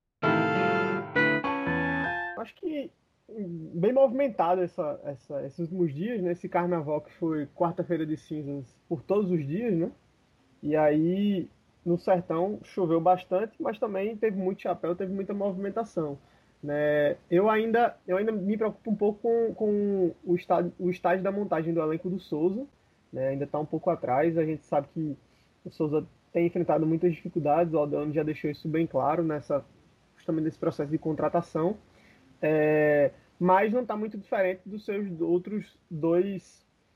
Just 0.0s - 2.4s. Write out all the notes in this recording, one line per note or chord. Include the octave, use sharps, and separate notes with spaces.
A2 C3 D#3 E3 E4 A4 F5
F#3 G3 F4
D3 A3 E4 B4
C#4 B4 G#5 A5 C#6
E2 A5
F4 G6